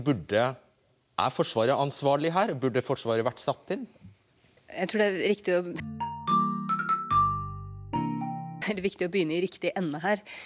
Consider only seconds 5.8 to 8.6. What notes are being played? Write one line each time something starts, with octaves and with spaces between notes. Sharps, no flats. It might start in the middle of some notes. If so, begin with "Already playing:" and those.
Already playing: F2 D3 A3
A#5
E3 G3 A#3 D6
E6
F6
E6
G1 G2 D3 D6
C3 E3 A#3 D4 A#5
G5